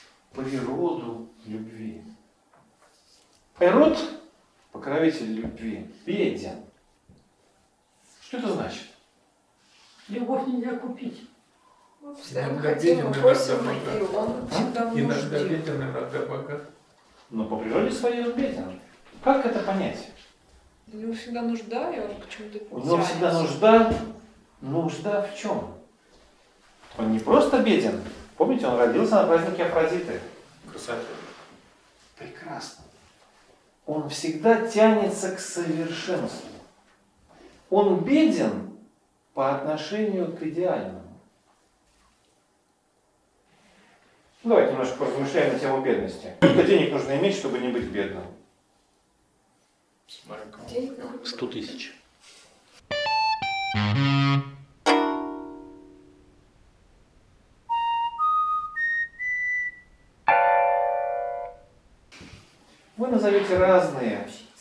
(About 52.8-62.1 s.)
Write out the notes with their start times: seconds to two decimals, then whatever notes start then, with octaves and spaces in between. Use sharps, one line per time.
52.92 D5
53.06 A5
53.43 G5
53.75 G#2
53.95 C#3
54.86 D4 E4 F#4 A#4
57.69 A#5
58.19 D#6
58.76 A#6
59.19 B6
60.28 B4 C#5 D5 F5 G5 A5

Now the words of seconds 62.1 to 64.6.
Вы назовете разные